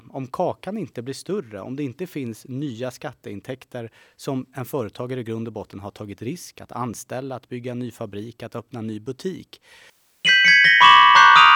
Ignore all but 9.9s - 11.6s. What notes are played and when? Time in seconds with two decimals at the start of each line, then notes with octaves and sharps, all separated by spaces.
10.25 G6 B6 C7 D#7 F#7
10.45 G#6 B6 C#7
10.64 A#6 G7
10.81 B5 C#6 D6 E7 F#7
11.15 A#5 C#6 D6 F#6 G6 C7
11.36 D#6 F6 D7 D#7 F7